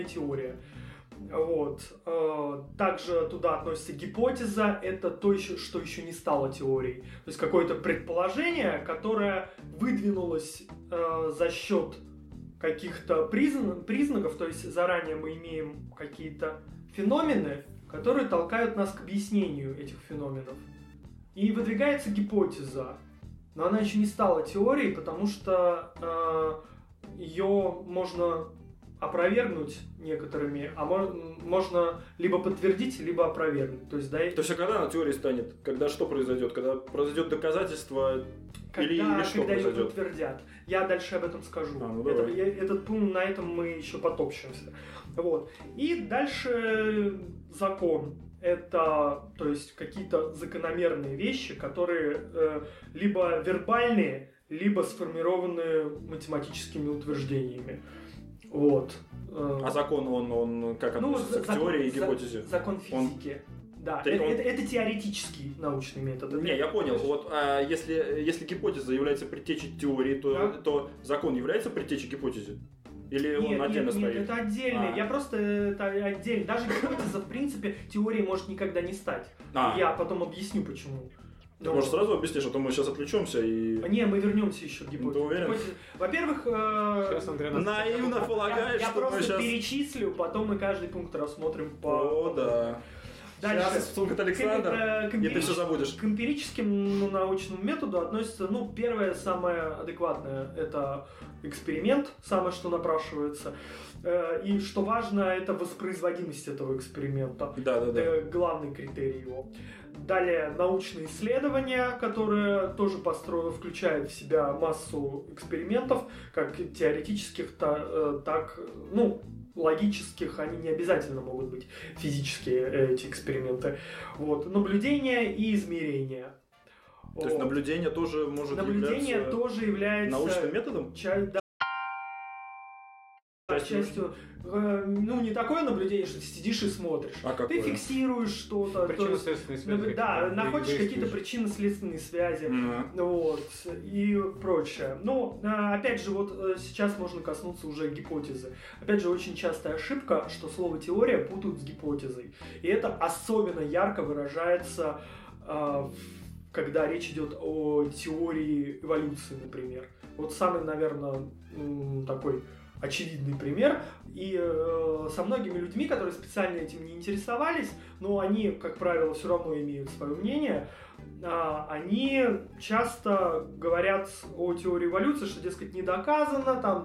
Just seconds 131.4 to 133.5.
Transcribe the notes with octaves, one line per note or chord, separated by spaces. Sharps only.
G5 A#5 C6 F6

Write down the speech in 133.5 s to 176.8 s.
Частью частью, э, ну не такое наблюдение, что ты сидишь и смотришь. А какое? Ты фиксируешь что-то, то есть, Причинно-следственные связи. наб- да, какие-то, находишь какие-то причинно-следственные связи. Мгм. Вот, и прочее. Ну, а, опять же, вот э, сейчас можно коснуться уже гипотезы. Опять же, очень частая ошибка, что слово теория путают с гипотезой. И это особенно ярко выражается, а, в- когда речь идет о теории эволюции, например. Вот самый, наверное, такой очевидный пример. И э, со многими людьми, которые специально этим не интересовались, но они, как правило, все равно имеют свое мнение, они часто говорят о теории эволюции, что, дескать, не доказано, там,